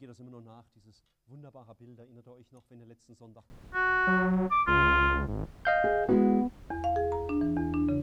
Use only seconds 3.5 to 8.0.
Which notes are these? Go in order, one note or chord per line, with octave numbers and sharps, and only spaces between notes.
F#4
F#3
D6
C#2 F4
G#1
D#5 F5 G6
G#4
G#3 B3 E4 F#4
E2
F5
G#4
A#5
D4
E3
E2
D4
C#3